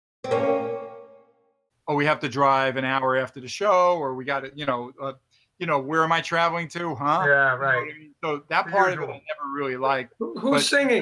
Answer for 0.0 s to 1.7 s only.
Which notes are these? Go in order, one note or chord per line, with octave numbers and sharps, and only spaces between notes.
C4
A#3 C#4